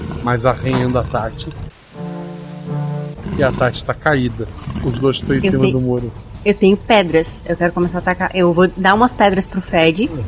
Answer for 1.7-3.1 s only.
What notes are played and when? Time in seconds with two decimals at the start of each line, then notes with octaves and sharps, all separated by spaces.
1.94 D3 F3
2.66 D3 F3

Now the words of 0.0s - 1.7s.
mas arranhando a Tati.